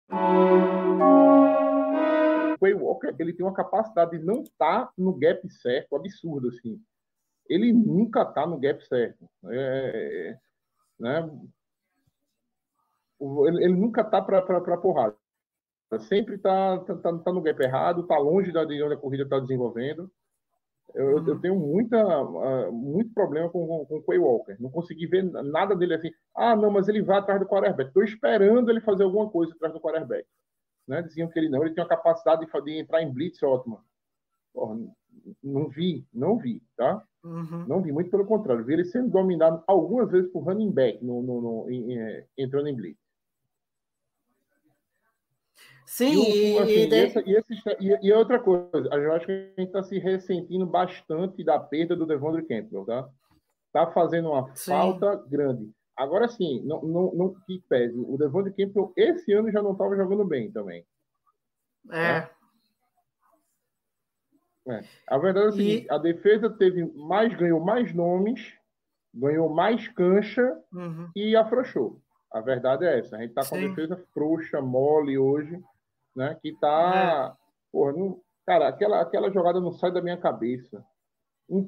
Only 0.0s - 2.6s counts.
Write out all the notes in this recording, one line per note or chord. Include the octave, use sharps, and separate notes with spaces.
F#3 E4 A5
C#4 D#5 G5 C#6
D#4 E4 B4